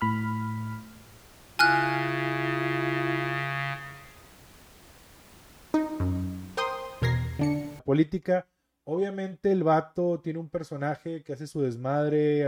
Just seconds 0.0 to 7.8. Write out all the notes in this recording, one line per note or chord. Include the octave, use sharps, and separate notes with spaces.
A2 B5 F6
C#3 E4 F4 G#5 F6 F#6
D#4
F#2
A#4 C5 G5 C6 D#6
E2 B2 A#4 G#6 A#6 C7
D3 D4 C#7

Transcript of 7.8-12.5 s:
política. Obviamente el vato tiene un personaje que hace su desmadre,